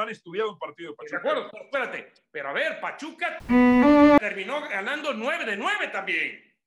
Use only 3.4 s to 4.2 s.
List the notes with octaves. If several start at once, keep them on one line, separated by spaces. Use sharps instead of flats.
B3
D4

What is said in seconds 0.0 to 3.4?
han estudiado un partido de De Pachuca. acuerdo, pero espérate. Pero a ver, Pachuca